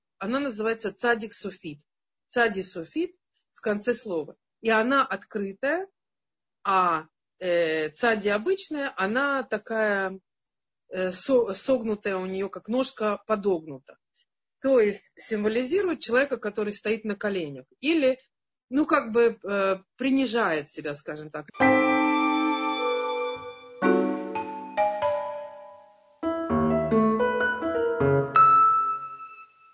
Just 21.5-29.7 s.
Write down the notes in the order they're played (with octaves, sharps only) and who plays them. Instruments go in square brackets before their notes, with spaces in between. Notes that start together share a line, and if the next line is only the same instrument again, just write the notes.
[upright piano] C4 G5 B6 [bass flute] D#4 [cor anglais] A4 [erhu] D6
[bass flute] B4
[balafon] G3 C4 D#4 F4 F#4 A4
A5
D#5 G#5
D5 A5 B5
[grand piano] E4
D#2
E5
A3
B4
F#6
E4
A#4
C#3
[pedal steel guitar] E6